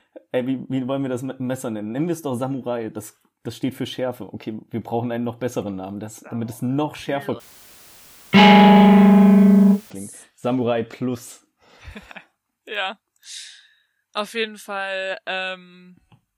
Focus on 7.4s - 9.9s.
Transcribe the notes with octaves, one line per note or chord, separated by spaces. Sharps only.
G3 A3 G#4